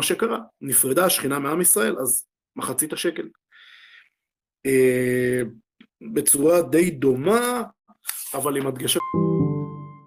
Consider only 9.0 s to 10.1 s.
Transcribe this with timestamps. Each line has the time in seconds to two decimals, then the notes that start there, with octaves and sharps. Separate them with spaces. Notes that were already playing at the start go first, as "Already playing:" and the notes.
Already playing: C6
9.14 E3 G3
9.39 D3